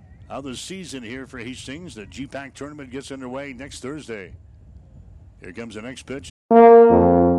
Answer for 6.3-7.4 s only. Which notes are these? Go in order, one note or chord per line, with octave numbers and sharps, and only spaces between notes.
A#3
F2